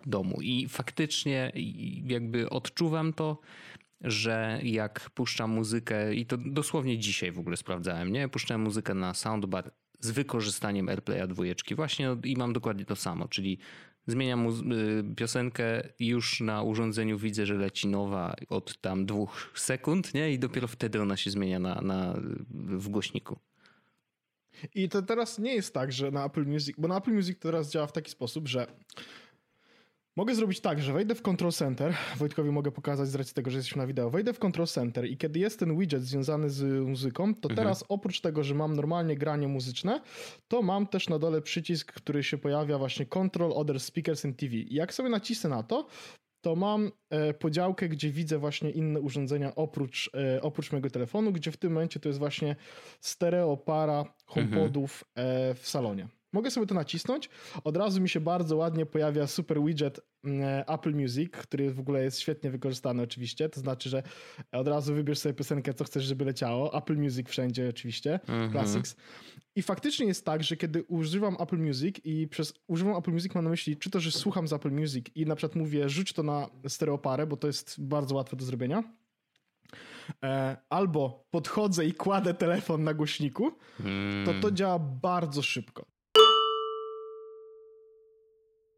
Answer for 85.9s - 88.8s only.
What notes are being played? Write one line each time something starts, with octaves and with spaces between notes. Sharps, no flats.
A4 D6